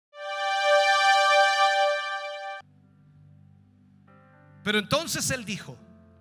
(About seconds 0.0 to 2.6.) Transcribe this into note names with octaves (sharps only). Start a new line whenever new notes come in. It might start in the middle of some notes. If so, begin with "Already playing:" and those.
D5 G5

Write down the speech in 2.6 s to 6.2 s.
Pero entonces él dijo,